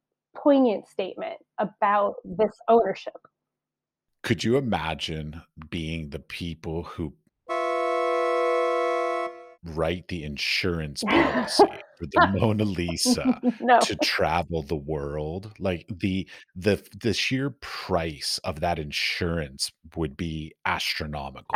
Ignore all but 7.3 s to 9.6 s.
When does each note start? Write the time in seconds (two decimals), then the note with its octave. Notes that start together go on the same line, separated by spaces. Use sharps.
7.49 F4 B4 E5 C#6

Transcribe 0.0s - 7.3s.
poignant statement about this ownership. Could you imagine being the people who